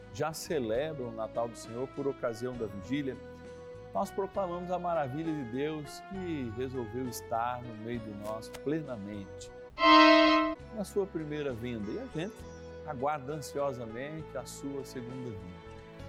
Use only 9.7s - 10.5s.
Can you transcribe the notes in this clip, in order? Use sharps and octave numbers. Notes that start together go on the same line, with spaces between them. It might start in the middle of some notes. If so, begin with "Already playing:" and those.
D#4 E5 C6